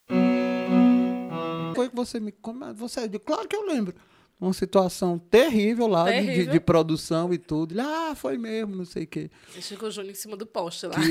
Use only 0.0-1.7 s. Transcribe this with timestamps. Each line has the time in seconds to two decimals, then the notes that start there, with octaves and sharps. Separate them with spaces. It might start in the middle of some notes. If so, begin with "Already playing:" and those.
0.09 F#3 B3
0.69 F#3 B3
1.30 E3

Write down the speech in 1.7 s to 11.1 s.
foi que você me. Como é- você, eu digo, claro que eu lembro. Uma situação terrível lá de- De, Terrível. de produção e tudo. Ele, ah, foi mesmo, não sei o quê. Chico Júnior em cima do poste lá.